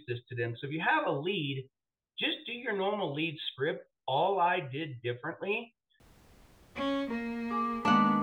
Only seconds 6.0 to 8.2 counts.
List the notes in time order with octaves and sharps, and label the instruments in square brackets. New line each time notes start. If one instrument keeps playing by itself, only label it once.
[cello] C#4
[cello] A#3 [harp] A#4
[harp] G#4 D6
[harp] D#3 G#3 A#3 [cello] B3 [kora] D4 F#5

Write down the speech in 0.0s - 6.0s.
this to them. So if you have a lead, just do your normal lead script. All I did differently